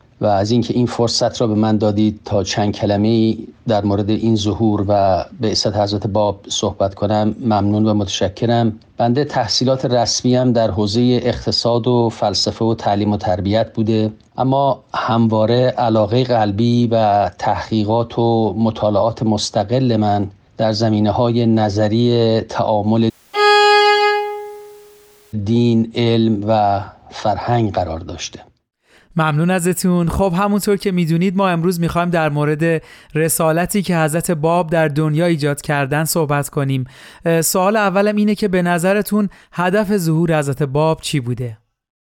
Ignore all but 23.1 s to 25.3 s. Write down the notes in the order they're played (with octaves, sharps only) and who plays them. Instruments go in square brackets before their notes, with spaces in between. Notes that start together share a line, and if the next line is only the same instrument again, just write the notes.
[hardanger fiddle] G#4